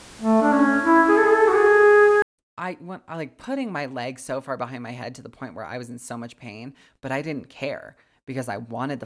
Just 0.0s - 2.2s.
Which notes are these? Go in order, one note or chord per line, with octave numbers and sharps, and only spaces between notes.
A3
D4
C#4
E4
G#4
A4
G#4
A4
F#4
G#4